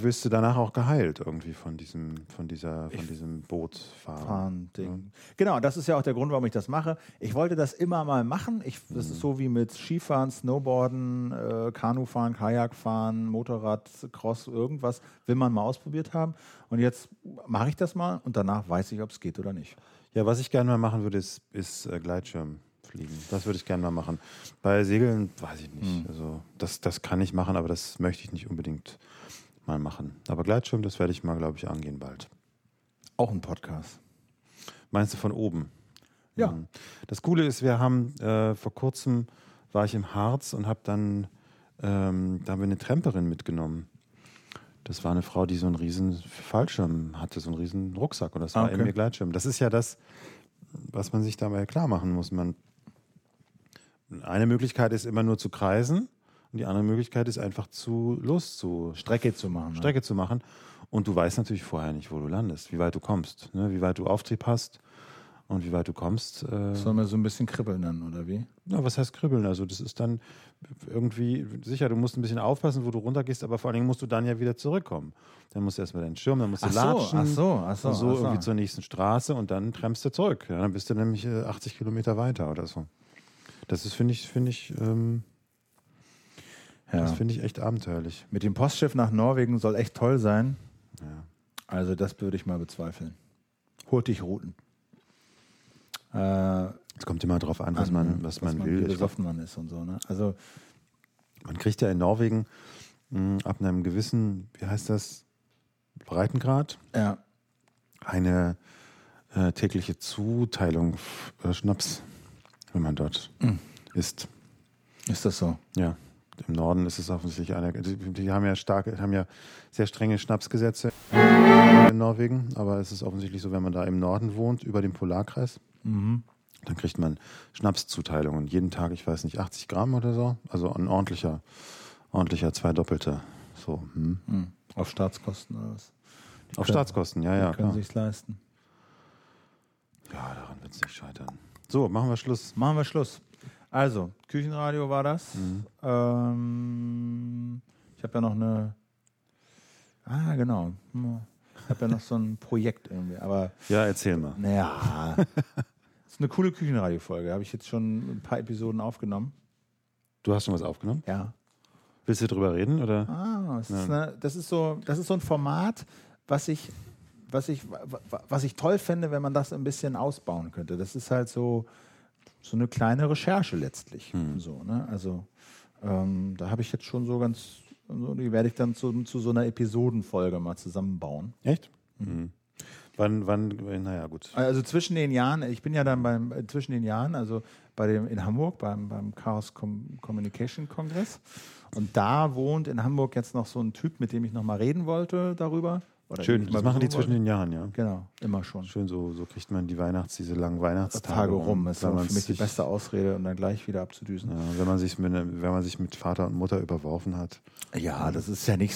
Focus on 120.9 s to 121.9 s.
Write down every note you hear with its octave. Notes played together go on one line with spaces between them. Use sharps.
A#2 F3 A3 D4 F#4 G#4
G4 A4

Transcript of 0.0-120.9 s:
wirst du danach auch geheilt irgendwie von diesem, von dieser, von diesem Bootfahren. Fahren, Ding. Genau, das ist ja auch der Grund, warum ich das mache. Ich wollte das immer mal machen. Ich, das ist so wie mit Skifahren, Snowboarden, äh, Kanufahren, Kajakfahren, Motorrad, Cross, irgendwas will man mal ausprobiert haben. Und jetzt mache ich das mal und danach weiß ich, ob es geht oder nicht. Ja, was ich gerne mal machen würde, ist, ist äh, Gleitschirm fliegen. Das würde ich gerne mal machen. Bei Segeln weiß ich nicht. Also das, das kann ich machen, aber das möchte ich nicht unbedingt mal machen. Aber Gleitschirm, das werde ich mal, glaube ich, angehen bald. Auch ein Podcast. Meinst du von oben? Ja. Mhm. Das Coole ist, wir haben äh, vor kurzem war ich im Harz und habe dann ähm, da haben wir eine Tramperin mitgenommen. Das war eine Frau, die so einen riesen Fallschirm hatte, so einen riesen Rucksack und das war Ah, okay. eben ihr Gleitschirm. Das ist ja das, was man sich dabei klar machen muss. Man, eine Möglichkeit ist immer nur zu kreisen und die andere Möglichkeit ist einfach zu los zu Strecke zu machen. ne? Strecke zu machen. Und du weißt natürlich vorher nicht, wo du landest, wie weit du kommst, ne? wie weit du Auftrieb hast und wie weit du kommst. Äh, Soll man so ein bisschen kribbeln dann, oder wie? na, was heißt kribbeln? Also das ist dann irgendwie, sicher, du musst ein bisschen aufpassen, wo du runtergehst, aber vor allen Dingen musst du dann ja wieder zurückkommen. Dann musst du erstmal deinen Schirm, dann musst du Ach so, latschen. ach so, ach so, und so ach so. irgendwie zur nächsten Straße und dann trempst du zurück. Ja, dann bist du nämlich äh, 80 Kilometer weiter oder so. Das ist, finde ich, finde ich, ähm, Ja. das finde ich echt abenteuerlich. Mit dem Postschiff nach Norwegen soll echt toll sein. Ja. Also das würde ich mal bezweifeln. Hurtigruten. Äh, Es kommt immer drauf an, was man, was man will. Wie besoffen man ist und so. Ne? Also Man kriegt ja in Norwegen mh, ab einem gewissen, wie heißt das, Breitengrad ja, eine äh, tägliche Zuteilung äh, Schnaps, wenn man dort isst. ist das so? Ja, im Norden ist es offensichtlich einer. Die, die haben ja starke, haben ja sehr strenge Schnapsgesetze